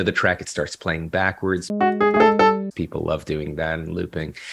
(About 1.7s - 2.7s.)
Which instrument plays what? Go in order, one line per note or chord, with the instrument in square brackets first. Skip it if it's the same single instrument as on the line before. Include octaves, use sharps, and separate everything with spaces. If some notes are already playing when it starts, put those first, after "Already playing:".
Already playing: [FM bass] G#3
[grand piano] F#4
G#4
G#4
[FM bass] A3 [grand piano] A4
[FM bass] G#3
[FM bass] G3 [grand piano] A4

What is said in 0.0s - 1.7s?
of the track it starts playing backwards.